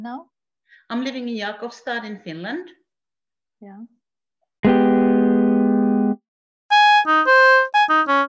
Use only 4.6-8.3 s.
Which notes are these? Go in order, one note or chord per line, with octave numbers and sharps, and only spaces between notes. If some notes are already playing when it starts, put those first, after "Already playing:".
G#3 B3 G4
G#5
D#4
C5
G#5
D#4
C#4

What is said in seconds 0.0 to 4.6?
now? I'm living in Jakobstad in Finland. Yeah.